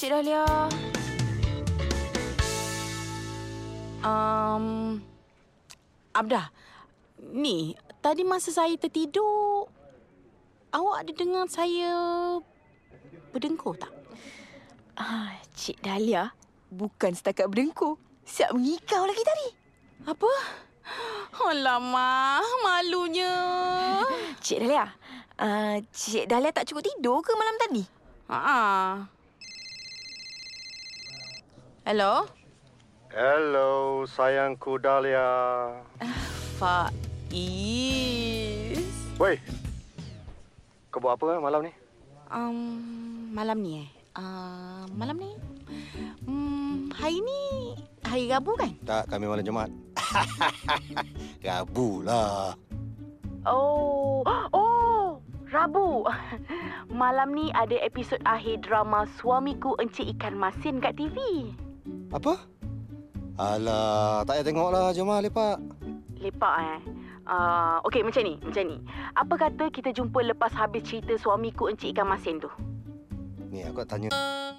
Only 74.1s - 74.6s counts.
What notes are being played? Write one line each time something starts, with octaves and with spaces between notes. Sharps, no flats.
C#4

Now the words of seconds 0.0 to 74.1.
Cik Dahlia. Um, Abdah, ni tadi masa saya tertidur, awak ada dengar saya berdengkur tak? Ah, Cik Dahlia bukan setakat berdengkur. Siap mengikau lagi tadi. Apa? Alamak, malunya. Cik Dahlia, uh, Cik Dahlia tak cukup tidur ke malam tadi? Ha. Hello? Hello, sayangku Dahlia. Faiz. Woi. Kau buat apa malam ni? Um, malam ni eh? Uh, malam ni? Hmm, hari ni hari Rabu kan? Tak, kami malam Jumaat. Rabu lah. Oh, oh, Rabu. Malam ni ada episod akhir drama Suamiku Encik Ikan Masin kat TV. Apa? Alah, tak payah tengok lah. Jom lah lepak. Lepak eh. Uh, Okey, macam ni, macam ni. Apa kata kita jumpa lepas habis cerita Suamiku Encik Ikan Masin tu? Ni, aku nak tanya